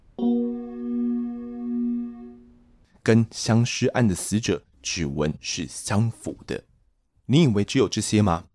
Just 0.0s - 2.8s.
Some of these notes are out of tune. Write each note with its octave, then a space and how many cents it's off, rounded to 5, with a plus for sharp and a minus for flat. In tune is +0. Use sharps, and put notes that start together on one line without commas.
A#3 +45 F#4 +0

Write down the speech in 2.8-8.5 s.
跟相尸案的死者指纹是相符的。你以为只有这些吗？